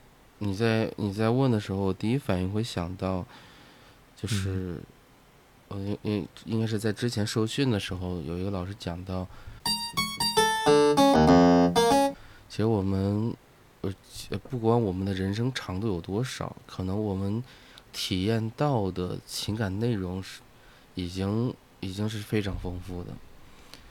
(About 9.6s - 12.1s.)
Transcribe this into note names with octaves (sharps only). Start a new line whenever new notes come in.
A#5
C#6
A#5
A4
D3
C#4
D#2
F2
A#3
C#4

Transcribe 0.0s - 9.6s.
你在你在问的时候，我第一反应会想到，就是，呃，应应应该是在之前受训的时候，有一个老师讲到，